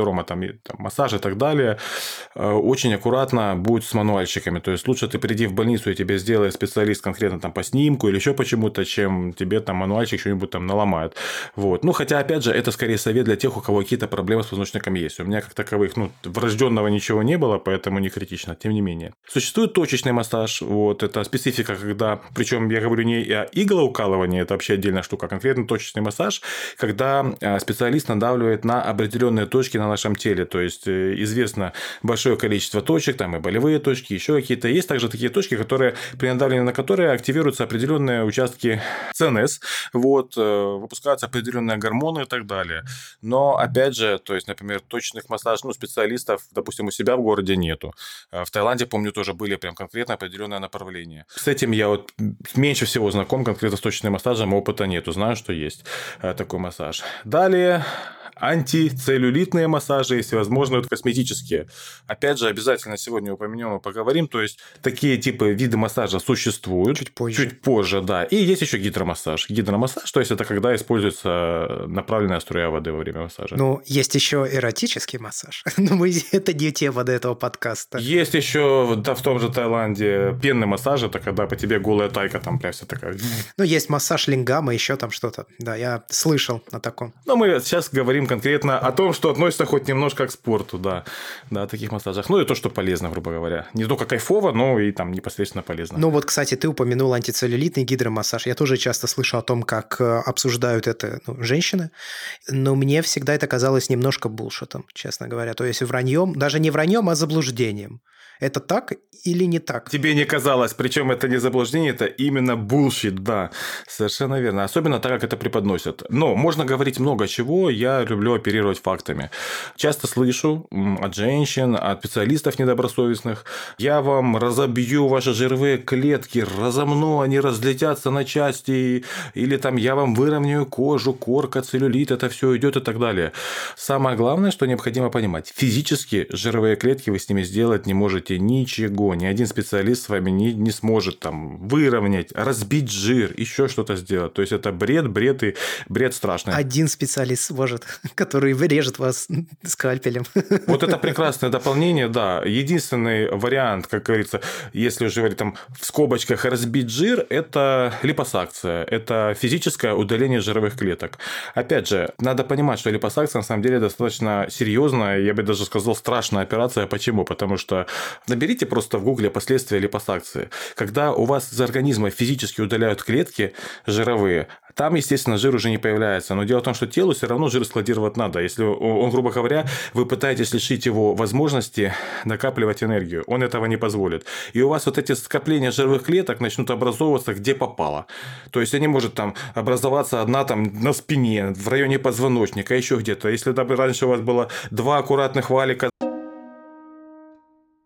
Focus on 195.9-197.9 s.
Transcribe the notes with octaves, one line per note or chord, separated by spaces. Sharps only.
B3 D#4 C5